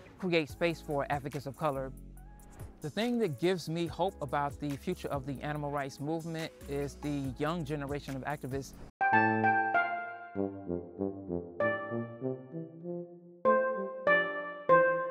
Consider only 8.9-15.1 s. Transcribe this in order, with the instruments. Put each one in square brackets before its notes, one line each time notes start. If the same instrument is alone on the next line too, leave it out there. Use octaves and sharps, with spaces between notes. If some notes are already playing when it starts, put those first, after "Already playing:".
[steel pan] G5
[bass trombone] A2 [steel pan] A5
[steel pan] G5
F5
[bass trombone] G2
F2
G2
F2
[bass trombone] A2 [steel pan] D5
[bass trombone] A#2
C3
E3
F3
[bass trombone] A3 [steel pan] C5
[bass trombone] G3
[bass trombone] F3 [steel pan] D5
[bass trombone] E3 [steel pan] C5